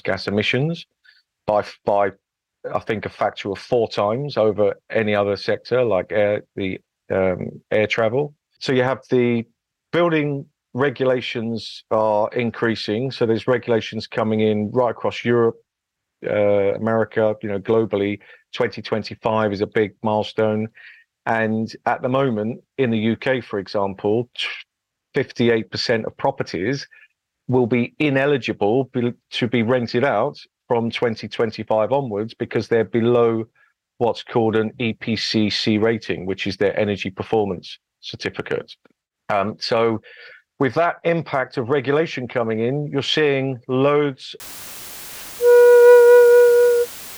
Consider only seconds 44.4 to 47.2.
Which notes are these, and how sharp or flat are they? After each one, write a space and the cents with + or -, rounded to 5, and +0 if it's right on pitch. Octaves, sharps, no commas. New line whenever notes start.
B4 -40